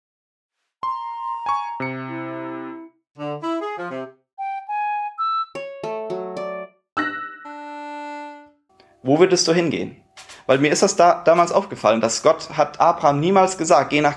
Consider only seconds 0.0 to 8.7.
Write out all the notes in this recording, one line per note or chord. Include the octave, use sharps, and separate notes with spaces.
A#5 C6
G#5 C#6
C3 C#7
E4
D3
E4
G#4
F3
C3
G5
G#5
E6
C#5
A3
F#3
D5
E6 F#6 A#6
D4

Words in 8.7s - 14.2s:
wo würdest du hingehen? Weil mir ist das da, damals aufgefallen, dass Gott hat Abraham niemals gesagt, geh nach